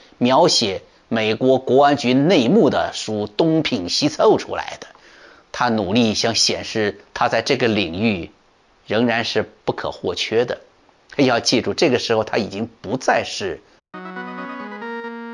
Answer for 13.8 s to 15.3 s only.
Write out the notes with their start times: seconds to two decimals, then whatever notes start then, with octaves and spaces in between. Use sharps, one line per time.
13.94 F#3 D#4
14.05 E4
14.16 B3 F#4
14.27 D#5
14.38 C#4 D#5
14.49 D#5
14.59 G#3 C#5
14.71 B4
14.81 A#3 A#4
15.04 A#3